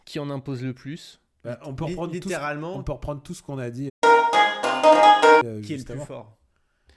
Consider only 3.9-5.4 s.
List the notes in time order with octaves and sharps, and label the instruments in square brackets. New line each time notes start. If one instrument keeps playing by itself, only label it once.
[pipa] C3 A#4
F3 G#3 G#4
C3 F4
D#4
F3 G#3
G#4
D#3 A#4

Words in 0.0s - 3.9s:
Qui en impose le plus? Bah, on peut reprendre tout ce- littéralement. on peut reprendre tout ce qu'on a dit.